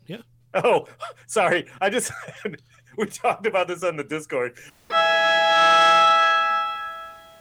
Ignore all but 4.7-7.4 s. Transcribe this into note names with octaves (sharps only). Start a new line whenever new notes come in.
E5 G#5